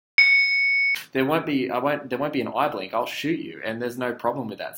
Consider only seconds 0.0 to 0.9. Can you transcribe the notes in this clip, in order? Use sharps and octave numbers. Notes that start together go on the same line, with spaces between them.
C#7